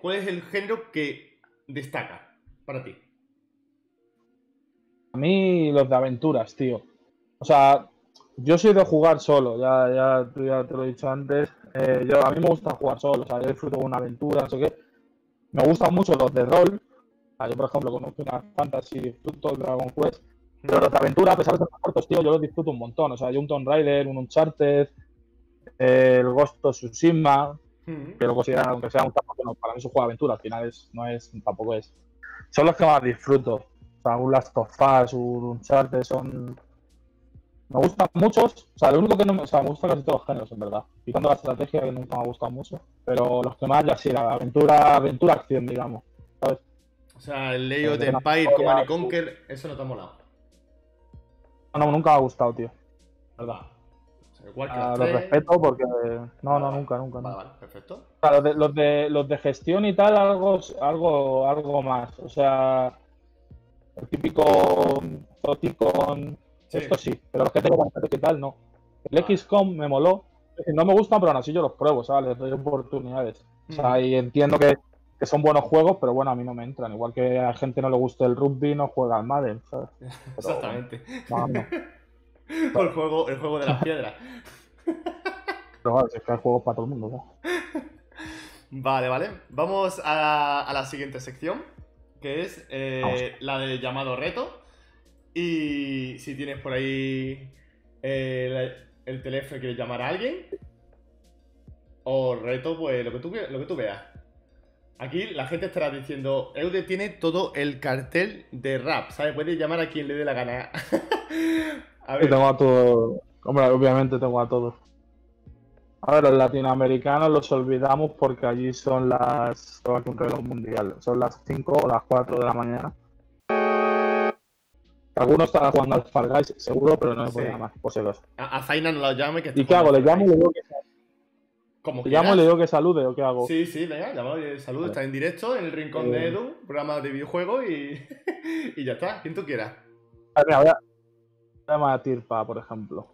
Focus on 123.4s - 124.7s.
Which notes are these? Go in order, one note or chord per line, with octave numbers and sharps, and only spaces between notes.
A3 F#4 G#4 C#5 D#5 G5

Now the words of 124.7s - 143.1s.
Algunos estarán jugando al Far Guys, seguro, pero no me puedo Sí. llamar, por si acaso. a, Zaina no la llame. Que ¿Y qué hago? ¿Le llamo y le digo que, Como le llamo y le digo que salude o qué hago? Sí, sí, venga, llámalo y salud, Vale. está en directo en el rincón de Eh. Edu, programa de videojuegos y, y ya está, quien tú quieras. A ver, mira, voy a, Tirpa, por ejemplo.